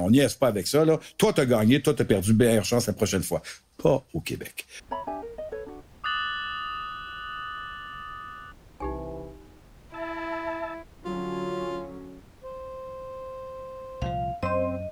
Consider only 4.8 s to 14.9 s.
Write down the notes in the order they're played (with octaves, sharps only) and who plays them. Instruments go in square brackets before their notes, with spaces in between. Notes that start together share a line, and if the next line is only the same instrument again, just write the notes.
[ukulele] C#5 E5 A#5 B5
D4 G4 E5 G#5
A#4
D#5
A4 B4 C#5
D4 F#4
[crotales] D6 D#6 F#6 A6 F#7
[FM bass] B1 [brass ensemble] C3 E3 [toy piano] D#4 G4 G#5
[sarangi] E4 [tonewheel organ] E5 A5
[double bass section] D3 F#3 C#4 [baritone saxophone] F4
[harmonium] C5
[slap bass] C2 A#2 F3 [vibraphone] F5
[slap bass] F#2 [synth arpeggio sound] C4 C5 [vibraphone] D#5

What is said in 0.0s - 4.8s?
On n'y est pas avec ça, là. Toi, t'as gagné, toi, t'as perdu, meilleure chance la prochaine fois. Pas au Québec.